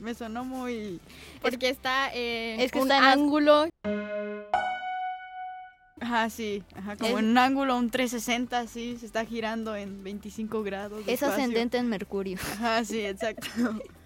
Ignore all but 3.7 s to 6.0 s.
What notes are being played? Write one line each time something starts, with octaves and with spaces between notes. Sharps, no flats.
G#3
F#5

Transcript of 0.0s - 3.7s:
Me sonó muy... Porque está en es que un está ángulo.